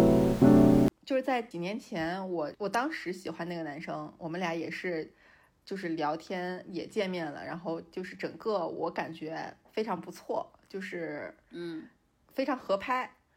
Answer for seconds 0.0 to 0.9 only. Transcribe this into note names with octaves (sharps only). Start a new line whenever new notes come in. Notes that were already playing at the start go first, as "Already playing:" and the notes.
Already playing: C3 F#3 A3 E4 B4
C3 F#3 A3 D4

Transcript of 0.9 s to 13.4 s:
就是在几年前，我我当时喜欢那个男生，我们俩也是，就是聊天也见面了，然后就是整个我感觉非常不错，就是嗯非常合拍。